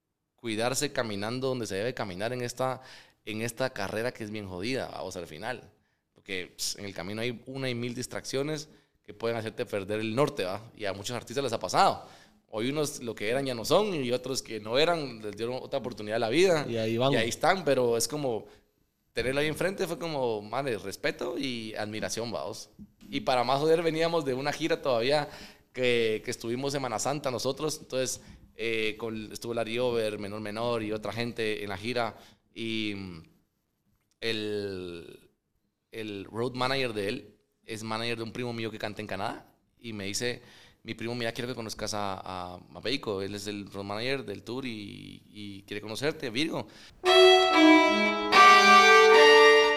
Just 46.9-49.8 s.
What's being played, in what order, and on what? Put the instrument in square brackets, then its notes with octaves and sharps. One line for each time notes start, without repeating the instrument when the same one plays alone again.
[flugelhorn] F#4 [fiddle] E5
[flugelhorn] D#4 [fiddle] E4
[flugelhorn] G#3
[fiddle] G4 F#5
[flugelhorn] A4
[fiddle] D4 A#5